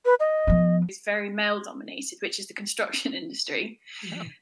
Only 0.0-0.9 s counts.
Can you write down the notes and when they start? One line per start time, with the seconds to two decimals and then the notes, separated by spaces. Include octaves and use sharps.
0.05 B4
0.20 D#5
0.47 F3 B3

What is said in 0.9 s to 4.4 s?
is very male dominated, which is the construction industry, oh.